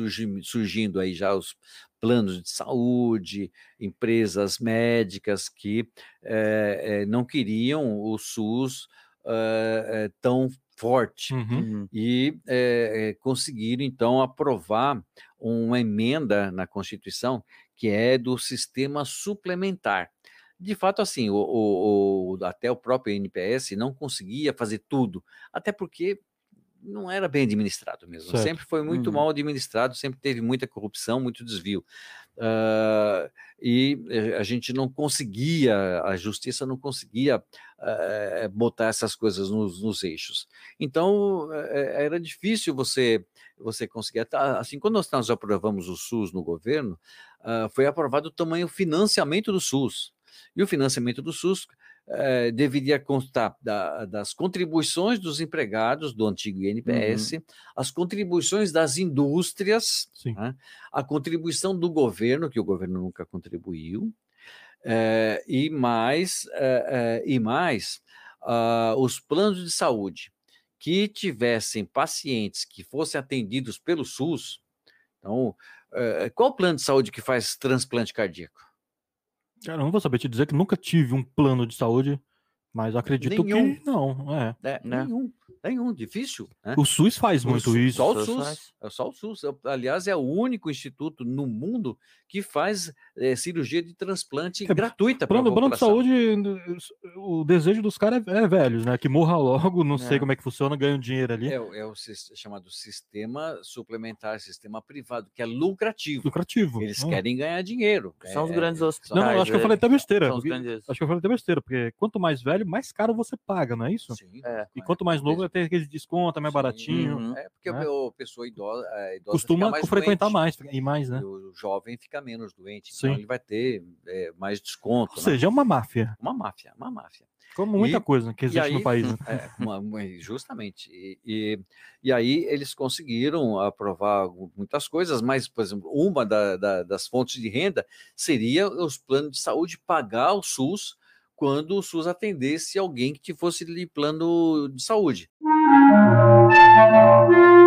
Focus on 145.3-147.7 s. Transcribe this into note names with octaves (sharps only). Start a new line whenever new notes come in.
D#4
C#4
G#3
A#2
A5
A3
A#2
F4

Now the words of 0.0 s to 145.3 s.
surgindo aí já os planos de saúde, empresas médicas que é, não queriam o SUS é, tão forte uhum. uhum. e conseguiram então aprovar uma emenda na Constituição que é do sistema suplementar de fato, assim, o, o, o, até o próprio NPS não conseguia fazer tudo, até porque não era bem administrado mesmo. Certo. Sempre foi muito uhum. mal administrado, sempre teve muita corrupção, muito desvio. Uh, e a gente não conseguia, a justiça não conseguia uh, botar essas coisas nos, nos eixos. Então, uh, era difícil você você conseguir. Assim, quando nós, nós aprovamos o SUS no governo, foi aprovado o tamanho financiamento do SUS. E o financiamento do SUS eh, deveria constar da, das contribuições dos empregados do antigo INPS, uhum. as contribuições das indústrias, né, a contribuição do governo, que o governo nunca contribuiu, eh, e mais, eh, e mais uh, os planos de saúde que tivessem pacientes que fossem atendidos pelo SUS. Então, qual o plano de saúde que faz transplante cardíaco? Cara, não vou saber te dizer que nunca tive um plano de saúde, Mas acredito nenhum. que não, é. é né? Nenhum, nenhum, difícil. Né? O SUS faz o muito SUS, isso. Só o SUS, é só o SUS. Aliás, é o único instituto no mundo que faz é, cirurgia de transplante é, gratuita para o plano de saúde, o desejo dos caras é, é, velhos, né? Que morra logo, não sei é. como é que funciona, ganha dinheiro ali. É, é o chamado sistema suplementar, sistema privado, que é lucrativo. Lucrativo. Eles querem ganhar dinheiro. São os grandes hospitais. Não, acho que eu falei até besteira. Grandes... Acho que eu falei até besteira, porque quanto mais velho, mais caro você paga, não é isso? Sim. e quanto mais novo, vai ter aquele desconto, é mais Sim. baratinho. Uhum. É porque né? a pessoa idosa, idosa costuma frequentar doente, mais e mais, né? o jovem fica menos doente. Sim. Então ele vai ter é, mais desconto. Ou né? seja, é uma máfia. Uma máfia, uma máfia. Como muita e, coisa que existe aí, no país. Né? É, uma, justamente. E, e, e, aí eles conseguiram aprovar muitas coisas, mas, por exemplo, uma da, da, das fontes de renda seria os planos de saúde pagar o SUS quando o SUS atendesse alguém que fosse de plano de saúde.